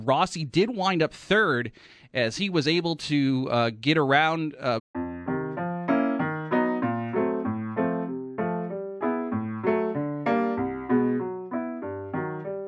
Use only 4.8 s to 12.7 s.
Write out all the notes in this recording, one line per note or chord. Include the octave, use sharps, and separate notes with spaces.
F2
C3 D#3
F3
A#3 C#4 E4
D#3
F#3 B3 D#4
A#2
F#3 A3 C4
A2
F3 A3 C4
C3
F3 A3
G3
B3 E4 G#4
A2
F#3 A3
D3
G3 A#3 D4
C2
B2 G#3 B3
F#3
B3 E4
G2
D#3 F#3
G3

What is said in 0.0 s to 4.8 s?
Rossi did wind up third as he was able to uh, get around